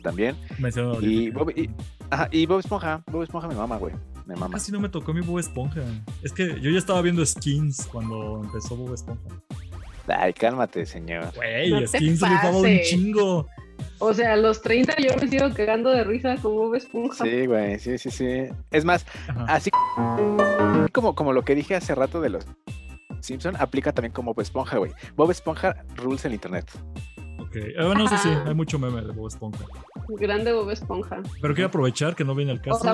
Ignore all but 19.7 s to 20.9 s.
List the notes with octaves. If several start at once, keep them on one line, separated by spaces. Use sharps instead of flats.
B5
A#2
G#3
D5
G#2
D#3